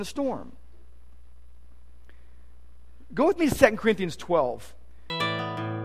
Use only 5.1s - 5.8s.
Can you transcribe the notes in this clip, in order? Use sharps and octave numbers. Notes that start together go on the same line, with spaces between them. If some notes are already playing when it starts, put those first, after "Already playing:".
Already playing: E3 B4 E5
A2 D5
B3
A2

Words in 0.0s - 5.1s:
a storm. Go with me to 2 Corinthians 12.